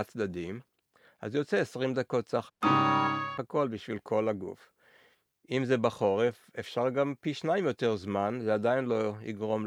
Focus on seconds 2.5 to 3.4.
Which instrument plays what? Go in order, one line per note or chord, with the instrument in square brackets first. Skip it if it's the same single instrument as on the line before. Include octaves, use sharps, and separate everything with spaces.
[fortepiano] G#2 C#3 [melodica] G3 A#4 [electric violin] C#5 [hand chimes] D#6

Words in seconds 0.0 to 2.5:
צדדים, אז יוצא 20 דקות סך